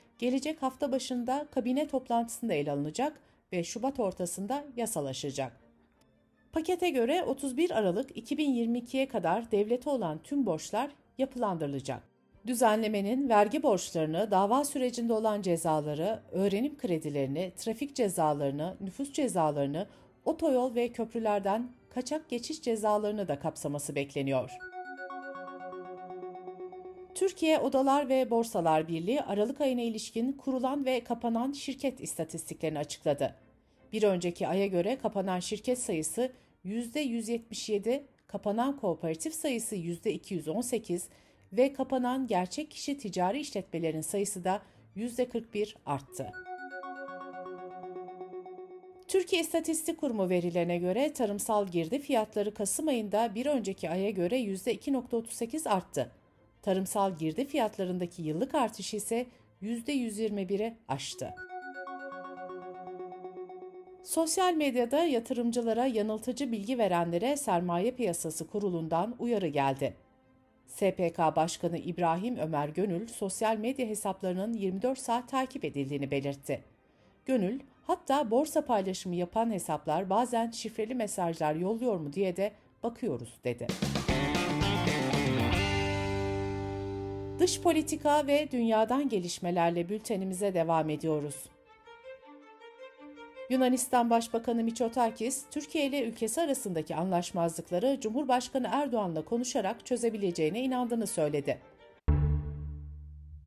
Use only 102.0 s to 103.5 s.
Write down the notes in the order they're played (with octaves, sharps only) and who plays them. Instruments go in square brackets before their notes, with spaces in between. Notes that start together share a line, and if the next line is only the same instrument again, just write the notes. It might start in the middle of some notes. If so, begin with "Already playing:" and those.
[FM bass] D2